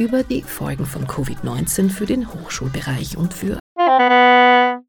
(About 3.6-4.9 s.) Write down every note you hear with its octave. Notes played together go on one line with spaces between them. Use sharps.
F4
C4
B3
B3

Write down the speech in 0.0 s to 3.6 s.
über die Folgen von Covid-19 für den Hochschulbereich und für